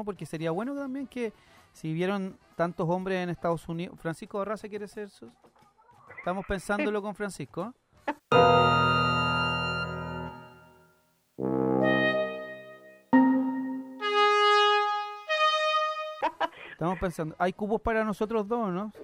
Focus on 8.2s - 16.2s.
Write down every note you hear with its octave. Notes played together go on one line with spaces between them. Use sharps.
E1 B2 A#4 B4 F5 D#6 F6
C2
D#5
C4 A#5
G#4
D#5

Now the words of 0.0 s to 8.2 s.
Porque sería bueno también que si vieron tantos hombres en Estados Unidos, Francisco Barraza quiere ser socio. Estamos pensándolo con Francisco.